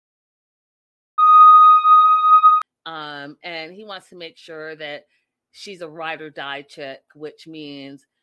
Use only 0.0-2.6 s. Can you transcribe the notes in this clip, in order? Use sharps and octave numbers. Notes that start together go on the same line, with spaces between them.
D#6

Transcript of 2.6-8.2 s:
Um, and he wants to make sure that she's a ride or die chick, which means